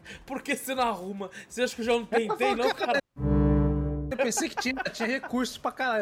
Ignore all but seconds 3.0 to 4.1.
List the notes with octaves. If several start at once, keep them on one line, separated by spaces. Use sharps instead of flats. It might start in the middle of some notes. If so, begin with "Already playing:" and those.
C2 D3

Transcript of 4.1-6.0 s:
Eu pensei que tinha, tinha recurso pra caralho.